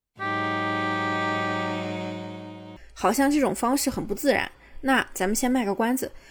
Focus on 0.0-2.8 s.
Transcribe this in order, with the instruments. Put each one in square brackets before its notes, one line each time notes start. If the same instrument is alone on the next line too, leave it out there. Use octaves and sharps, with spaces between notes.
[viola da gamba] G#2 F#3 D#4 [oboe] G4